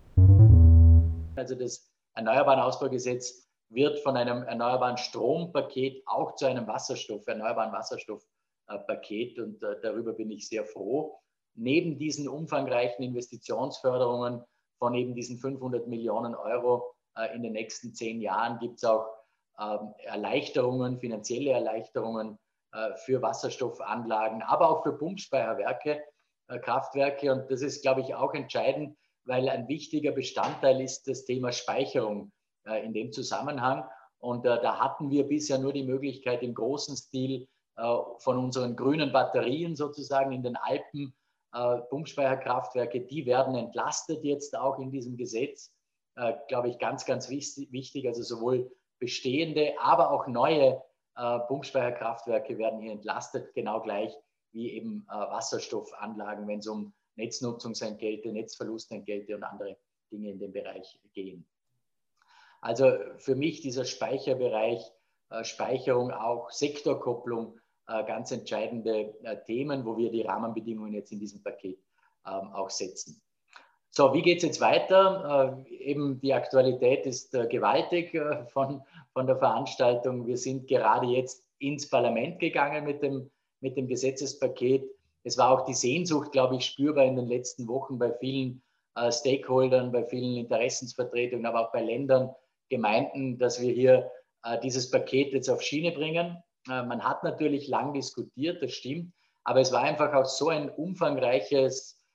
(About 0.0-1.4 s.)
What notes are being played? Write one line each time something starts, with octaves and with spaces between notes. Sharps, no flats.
F#2
G2
A2
E2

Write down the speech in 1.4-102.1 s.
Also das Erneuerbaren Ausbaugesetz wird von einem erneuerbaren Strompaket auch zu einem Wasserstoff, erneuerbaren Wasserstoff Paket und äh, darüber bin ich sehr froh. Neben diesen umfangreichen Investitionsförderungen von eben diesen 500 Millionen Euro äh, in den nächsten zehn Jahren gibt es auch ähm, Erleichterungen, finanzielle Erleichterungen für Wasserstoffanlagen, aber auch für Pumpspeicherwerke, Kraftwerke. Und das ist, glaube ich, auch entscheidend, weil ein wichtiger Bestandteil ist das Thema Speicherung in dem Zusammenhang. Und da hatten wir bisher nur die Möglichkeit, im großen Stil äh, von unseren grünen Batterien sozusagen in den Alpen, äh, Pumpspeicherkraftwerke, die werden entlastet jetzt auch in diesem Gesetz. Äh, glaube ich, ganz, ganz wichtig. Also sowohl bestehende, aber auch neue Pumpspeicherkraftwerke werden hier entlastet, genau gleich wie eben Wasserstoffanlagen, wenn es um Netznutzungsentgelte, Netzverlustentgelte und andere Dinge in dem Bereich gehen. Also für mich dieser Speicherbereich, Speicherung auch, Sektorkopplung, äh, ganz entscheidende äh, Themen, wo wir die Rahmenbedingungen jetzt in diesem Paket ähm, auch setzen. So, wie geht es jetzt weiter? Äh, eben die Aktualität ist gewaltig von, von der Veranstaltung. Wir sind gerade jetzt ins Parlament gegangen mit dem, mit dem Gesetzespaket. Es war auch die Sehnsucht, glaube ich, spürbar in den letzten Wochen bei vielen äh, Stakeholdern, bei vielen Interessensvertretungen, aber auch bei Ländern, Gemeinden, dass wir hier äh, dieses Paket jetzt auf Schiene bringen. Äh, man hat natürlich lang diskutiert, das stimmt, aber es war einfach auch so ein umfangreiches,